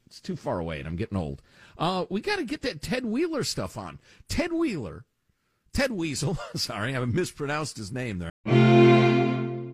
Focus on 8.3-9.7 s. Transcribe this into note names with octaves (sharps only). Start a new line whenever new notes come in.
C3 A3 F4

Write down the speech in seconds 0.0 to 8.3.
It's too far away and I'm getting old. Uh, we got to get that Ted Wheeler stuff on. Ted Wheeler, Ted Weasel, sorry, I mispronounced his name there.